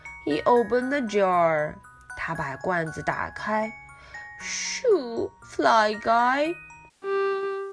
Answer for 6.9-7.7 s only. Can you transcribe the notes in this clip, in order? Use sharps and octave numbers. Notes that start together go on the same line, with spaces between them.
G4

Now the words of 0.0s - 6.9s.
He opened the jar. 他把罐子打开。Shoo, fly guy,